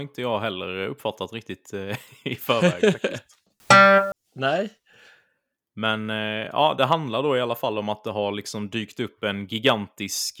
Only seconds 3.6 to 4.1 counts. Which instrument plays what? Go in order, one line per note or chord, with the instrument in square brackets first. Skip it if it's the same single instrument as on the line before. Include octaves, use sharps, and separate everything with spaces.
[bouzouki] G3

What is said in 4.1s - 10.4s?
Nej. Men eh, ja, det handlar då i alla fall om att det har liksom dykt upp en gigantisk